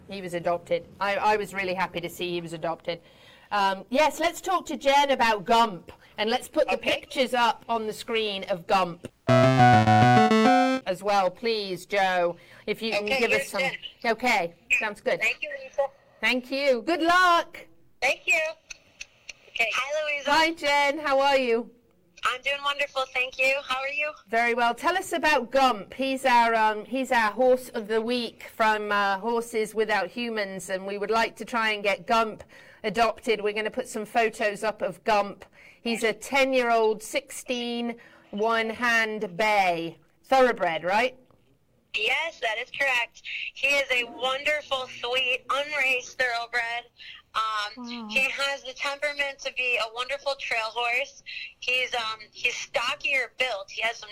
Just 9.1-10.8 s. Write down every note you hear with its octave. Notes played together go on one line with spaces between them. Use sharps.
B2 E5
C3
B2 F#5
A2
A2 F#5
B2
A3
A3
C4 F#5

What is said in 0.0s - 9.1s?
he was adopted. I, I was really happy to see he was adopted. Um, yes, let's talk to Jen about Gump. And let's put the pictures up on the screen of Gump